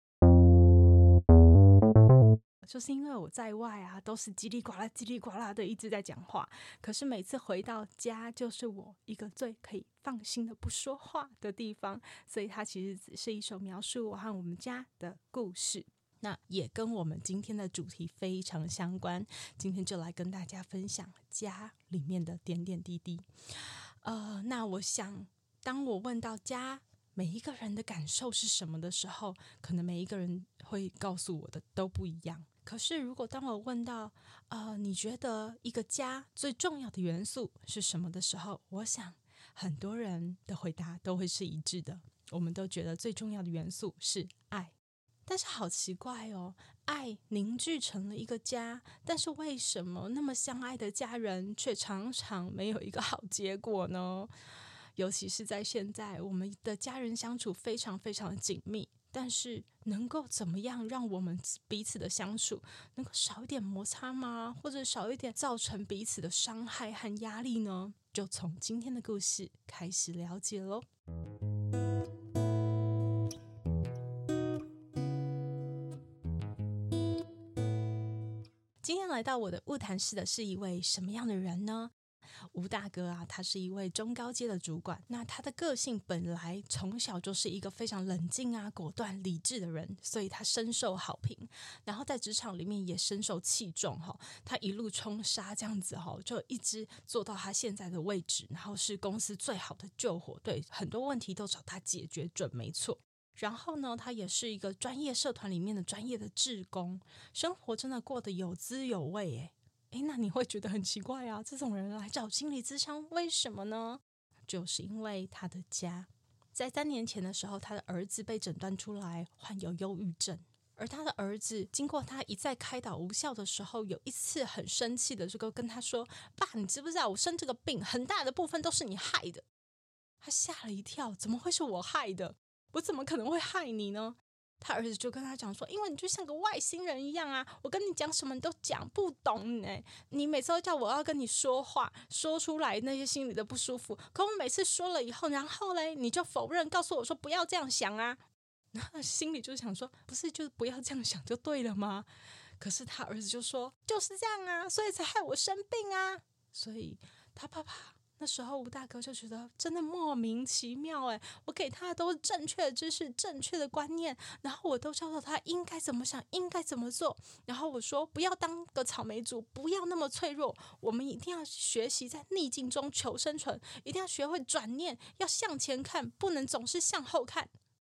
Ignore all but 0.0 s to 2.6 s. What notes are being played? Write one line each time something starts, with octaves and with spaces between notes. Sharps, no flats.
F2
E2
G2
A2
A2
C3
A2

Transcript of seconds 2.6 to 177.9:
就是因为我在外啊，都是叽里呱啦、叽里呱啦的一直在讲话，可是每次回到家，就是我一个最可以。放心的不说话的地方，所以它其实只是一首描述我和我们家的故事。那也跟我们今天的主题非常相关。今天就来跟大家分享家里面的点点滴滴。呃，那我想，当我问到家每一个人的感受是什么的时候，可能每一个人会告诉我的都不一样。可是，如果当我问到，呃，你觉得一个家最重要的元素是什么的时候，我想。很多人的回答都会是一致的，我们都觉得最重要的元素是爱。但是好奇怪哦，爱凝聚成了一个家，但是为什么那么相爱的家人却常常没有一个好结果呢？尤其是在现在，我们的家人相处非常非常的紧密，但是能够怎么样让我们彼此的相处能够少一点摩擦吗？或者少一点造成彼此的伤害和压力呢？就从今天的故事开始了解喽。今天来到我的物谈室的是一位什么样的人呢？吴大哥啊，他是一位中高阶的主管。那他的个性本来从小就是一个非常冷静啊、果断、理智的人，所以他深受好评。然后在职场里面也深受器重哈，他一路冲杀这样子哈，就一直做到他现在的位置，然后是公司最好的救火队，很多问题都找他解决准没错。然后呢，他也是一个专业社团里面的专业的志工，生活真的过得有滋有味诶。哎，那你会觉得很奇怪啊？这种人来找心理咨商，为什么呢？就是因为他的家，在三年前的时候，他的儿子被诊断出来患有忧郁症。而他的儿子经过他一再开导无效的时候，有一次很生气的就跟他说：“爸，你知不知道我生这个病很大的部分都是你害的？”他吓了一跳，怎么会是我害的？我怎么可能会害你呢？他儿子就跟他讲说：“因为你就像个外星人一样啊，我跟你讲什么你都讲不懂呢。你每次都叫我要跟你说话，说出来那些心里的不舒服。可我每次说了以后，然后嘞，你就否认，告诉我说不要这样想啊。然后心里就想说，不是，就是不要这样想就对了吗？可是他儿子就说就是这样啊，所以才害我生病啊。所以他爸爸。”那时候吴大哥就觉得真的莫名其妙哎，我给他的都是正确的知识、正确的观念，然后我都教导他应该怎么想、应该怎么做。然后我说不要当个草莓族，不要那么脆弱，我们一定要学习在逆境中求生存，一定要学会转念，要向前看，不能总是向后看。